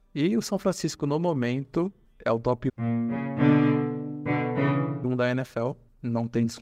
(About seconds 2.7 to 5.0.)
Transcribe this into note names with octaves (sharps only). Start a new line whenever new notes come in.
A#2
C#3
B2 D3
B2 D3
C#3 E3